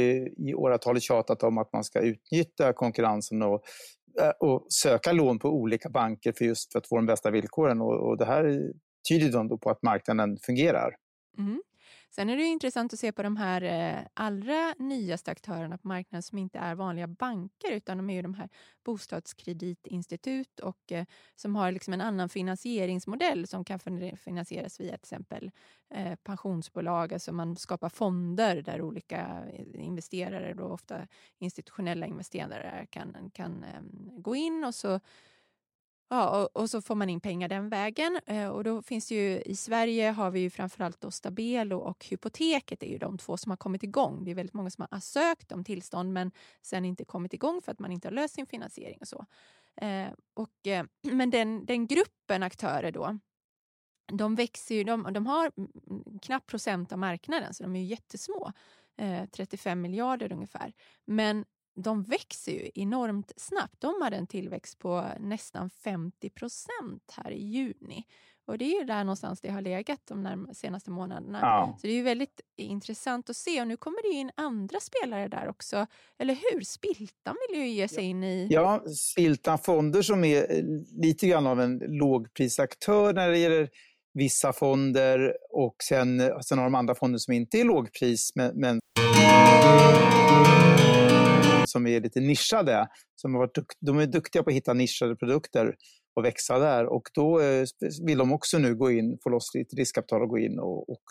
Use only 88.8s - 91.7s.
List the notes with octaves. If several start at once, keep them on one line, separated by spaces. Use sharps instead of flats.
A#2
G#3 D#4
B2
A#3 D#4
D3
F#3 A#3 D#4
B2
A#3 D#4
D3
F3 B3
B2
G#3 B3
B2
F#3 D4
D#3
F#3 B3 D4